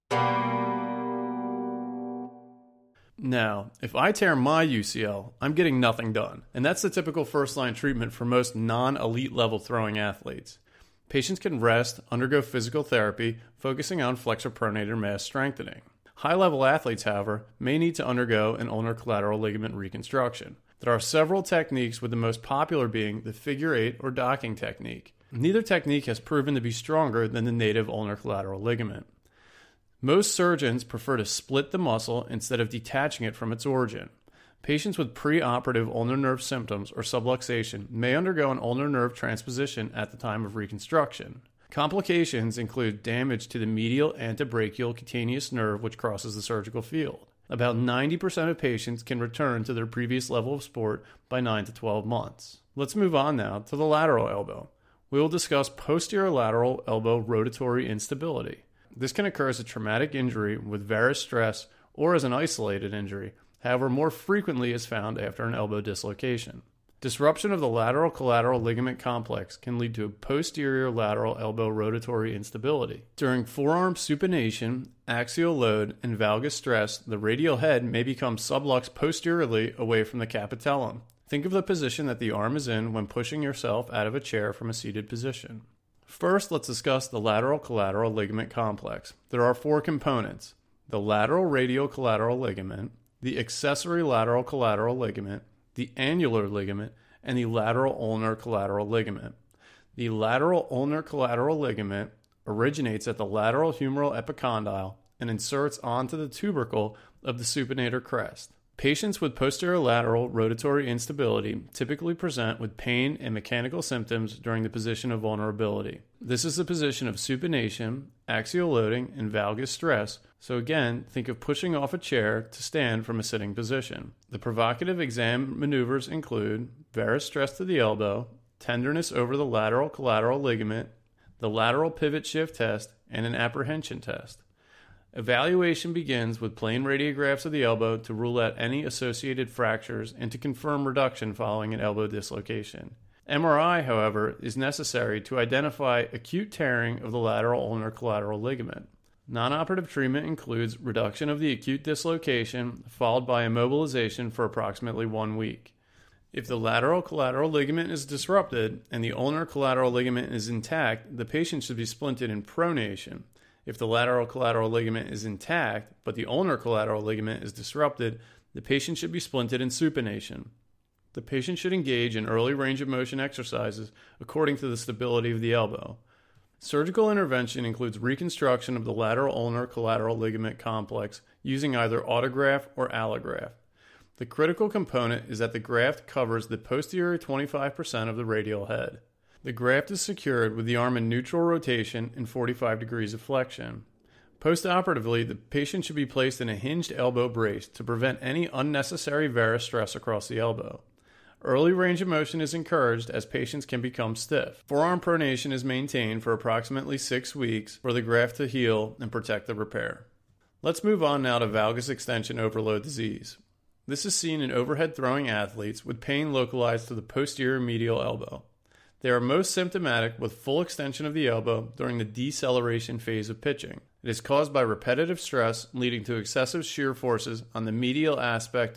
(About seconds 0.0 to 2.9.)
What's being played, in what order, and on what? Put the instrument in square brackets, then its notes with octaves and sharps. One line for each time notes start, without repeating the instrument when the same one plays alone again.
[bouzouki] B2 G3 A#3 B3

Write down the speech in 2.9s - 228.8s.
Now, if I tear my UCL, I'm getting nothing done. And that's the typical first line treatment for most non elite level throwing athletes. Patients can rest, undergo physical therapy, focusing on flexor pronator mass strengthening. High level athletes, however, may need to undergo an ulnar collateral ligament reconstruction. There are several techniques, with the most popular being the figure eight or docking technique. Neither technique has proven to be stronger than the native ulnar collateral ligament. Most surgeons prefer to split the muscle instead of detaching it from its origin. Patients with preoperative ulnar nerve symptoms or subluxation may undergo an ulnar nerve transposition at the time of reconstruction. Complications include damage to the medial antebrachial cutaneous nerve, which crosses the surgical field. About 90% of patients can return to their previous level of sport by 9 to 12 months. Let's move on now to the lateral elbow. We will discuss posterior lateral elbow rotatory instability. This can occur as a traumatic injury with varus stress or as an isolated injury, however, more frequently is found after an elbow dislocation. Disruption of the lateral collateral ligament complex can lead to posterior lateral elbow rotatory instability. During forearm supination, axial load, and valgus stress, the radial head may become sublux posteriorly away from the capitellum. Think of the position that the arm is in when pushing yourself out of a chair from a seated position. First, let's discuss the lateral collateral ligament complex. There are four components the lateral radial collateral ligament, the accessory lateral collateral ligament, the annular ligament, and the lateral ulnar collateral ligament. The lateral ulnar collateral ligament originates at the lateral humeral epicondyle and inserts onto the tubercle of the supinator crest. Patients with posterolateral rotatory instability typically present with pain and mechanical symptoms during the position of vulnerability. This is the position of supination, axial loading, and valgus stress, so again, think of pushing off a chair to stand from a sitting position. The provocative exam maneuvers include varus stress to the elbow, tenderness over the lateral collateral ligament, the lateral pivot shift test, and an apprehension test. Evaluation begins with plain radiographs of the elbow to rule out any associated fractures and to confirm reduction following an elbow dislocation. MRI, however, is necessary to identify acute tearing of the lateral ulnar collateral ligament. Non-operative treatment includes reduction of the acute dislocation followed by immobilization for approximately one week. If the lateral collateral ligament is disrupted and the ulnar collateral ligament is intact, the patient should be splinted in pronation. If the lateral collateral ligament is intact, but the ulnar collateral ligament is disrupted, the patient should be splinted in supination. The patient should engage in early range of motion exercises according to the stability of the elbow. Surgical intervention includes reconstruction of the lateral ulnar collateral ligament complex using either autograft or allograft. The critical component is that the graft covers the posterior 25% of the radial head. The graft is secured with the arm in neutral rotation and 45 degrees of flexion. Postoperatively, the patient should be placed in a hinged elbow brace to prevent any unnecessary varus stress across the elbow. Early range of motion is encouraged as patients can become stiff. Forearm pronation is maintained for approximately six weeks for the graft to heal and protect the repair. Let's move on now to valgus extension overload disease. This is seen in overhead throwing athletes with pain localized to the posterior medial elbow. They are most symptomatic with full extension of the elbow during the deceleration phase of pitching. It is caused by repetitive stress leading to excessive shear forces on the medial aspect